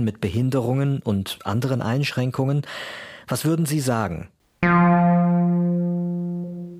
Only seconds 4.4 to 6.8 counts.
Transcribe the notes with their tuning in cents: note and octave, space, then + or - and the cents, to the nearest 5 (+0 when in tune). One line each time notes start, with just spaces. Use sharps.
F3 +0